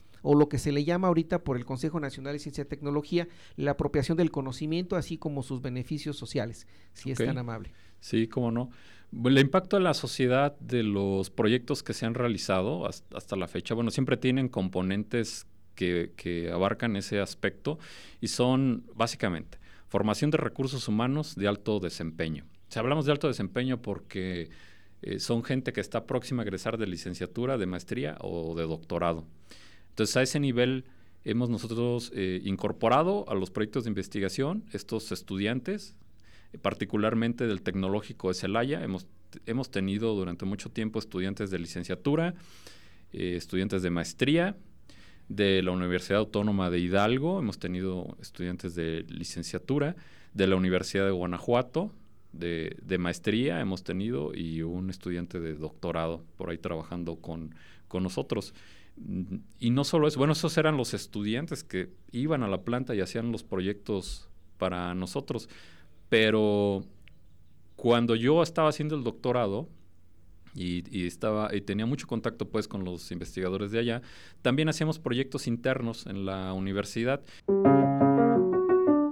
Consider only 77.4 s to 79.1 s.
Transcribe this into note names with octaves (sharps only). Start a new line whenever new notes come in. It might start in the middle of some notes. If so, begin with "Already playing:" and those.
G3
C#3
C#3
C#3
A#3
F#3
F#4
F#4
D4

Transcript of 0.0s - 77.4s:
O lo que se le llama ahorita por el Consejo Nacional de Ciencia y Tecnología la apropiación del conocimiento, así como sus beneficios sociales, si okay. es tan amable. Sí, cómo no. El impacto a la sociedad de los proyectos que se han realizado hasta, hasta la fecha, bueno, siempre tienen componentes que, que, abarcan ese aspecto y son básicamente formación de recursos humanos de alto desempeño. Si hablamos de alto desempeño porque eh, son gente que está próxima a egresar de licenciatura, de maestría o de doctorado. Entonces, a ese nivel hemos nosotros eh, incorporado a los proyectos de investigación estos estudiantes, eh, particularmente del Tecnológico de Celaya. Hemos, hemos tenido durante mucho tiempo estudiantes de licenciatura, eh, estudiantes de maestría, de la Universidad Autónoma de Hidalgo, hemos tenido estudiantes de licenciatura, de la Universidad de Guanajuato, de, de, maestría hemos tenido y un estudiante de doctorado por ahí trabajando con, con nosotros. Y no solo eso, bueno, esos eran los estudiantes que iban a la planta y hacían los proyectos para nosotros, pero cuando yo estaba haciendo el doctorado, y, estaba y tenía mucho contacto pues con los investigadores de allá. También hacíamos proyectos internos en la universidad